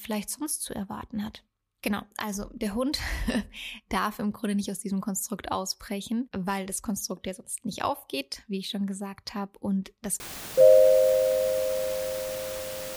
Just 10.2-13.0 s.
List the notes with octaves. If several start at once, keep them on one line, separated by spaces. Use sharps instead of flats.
C5 D#5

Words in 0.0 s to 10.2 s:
vielleicht sonst zu erwarten hat. Genau, also der Hund darf im Grunde nicht aus diesem Konstrukt ausbrechen, weil das Konstrukt ja sonst nicht aufgeht, wie ich schon gesagt habe. Und das